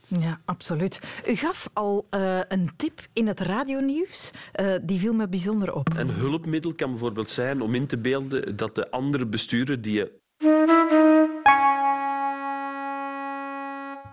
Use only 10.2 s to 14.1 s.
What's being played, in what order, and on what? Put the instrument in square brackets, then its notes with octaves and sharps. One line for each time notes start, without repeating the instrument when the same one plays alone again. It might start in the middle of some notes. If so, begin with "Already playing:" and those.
[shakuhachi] D#4
E4
D#4
[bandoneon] C#4 [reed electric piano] G#5 C#6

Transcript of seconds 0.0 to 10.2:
Ja, absoluut. U gaf al uh, een tip in het radionieuws, uh, die viel me bijzonder op. Een hulpmiddel kan bijvoorbeeld zijn om in te beelden dat de andere bestuurder die je